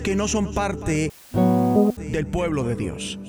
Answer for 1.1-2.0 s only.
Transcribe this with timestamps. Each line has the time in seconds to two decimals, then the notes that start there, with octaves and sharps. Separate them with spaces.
1.34 A2 F#3 B3 C#5
1.75 G#3